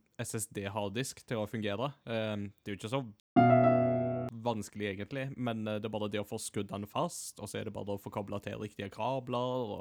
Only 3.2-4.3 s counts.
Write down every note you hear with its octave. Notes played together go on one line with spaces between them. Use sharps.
B2 F5
E5
E5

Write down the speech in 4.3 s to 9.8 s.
vanskelig, egentlig, men det er bare det å få skuddene den fast, og så er det bare å få kobla til riktige kabler.